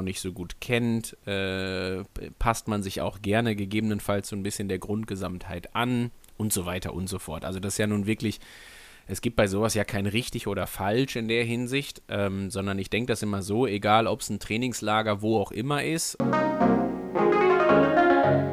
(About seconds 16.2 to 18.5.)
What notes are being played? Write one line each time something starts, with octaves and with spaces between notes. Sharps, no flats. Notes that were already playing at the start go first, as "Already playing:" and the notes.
Already playing: C2 C3 F#3 A#3 C#4
D#4
C2 C3 F#3 A#3
F2 D#3 G#3
G#4
F#4
F4
D#4
F2 D#3 G#3 C#4
D#4
F4
C#4
F#2 C#3 G#3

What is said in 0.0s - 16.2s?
nicht so gut kennt? Äh, passt man sich auch gerne gegebenenfalls so ein bisschen der Grundgesamtheit an? Und so weiter und so fort. Also das ist ja nun wirklich es gibt bei sowas ja kein richtig oder falsch in der Hinsicht, ähm, sondern ich denke das immer so, egal ob es ein Trainingslager wo auch immer ist